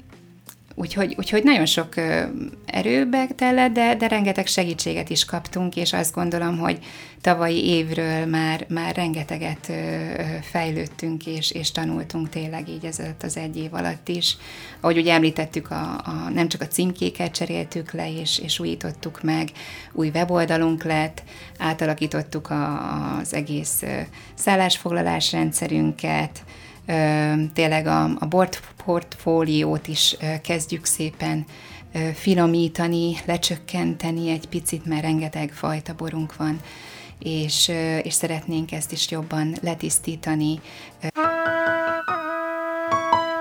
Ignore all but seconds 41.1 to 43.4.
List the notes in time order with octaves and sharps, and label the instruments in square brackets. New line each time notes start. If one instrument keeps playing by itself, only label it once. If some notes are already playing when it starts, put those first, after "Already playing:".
[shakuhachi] D#4
[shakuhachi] E4 [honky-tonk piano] E6
[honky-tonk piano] F#6
F#6
E6
[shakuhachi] F#4 [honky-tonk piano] D#6
[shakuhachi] E4
D#4
E4
[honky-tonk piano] C#6
B5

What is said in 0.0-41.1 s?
Úgyhogy, úgyhogy nagyon sok erőbe tellett, de, de rengeteg segítséget is kaptunk, és azt gondolom, hogy tavalyi évről már, már rengeteget fejlődtünk, és, és tanultunk tényleg így ez az egy év alatt is. Ahogy ugye említettük, a, a, nem csak a címkéket cseréltük le, és, és újítottuk meg, új weboldalunk lett, átalakítottuk a, az egész szállásfoglalás rendszerünket, tényleg a, a bort portfóliót is kezdjük szépen finomítani, lecsökkenteni egy picit, mert rengeteg fajta borunk van, és, és szeretnénk ezt is jobban letisztítani,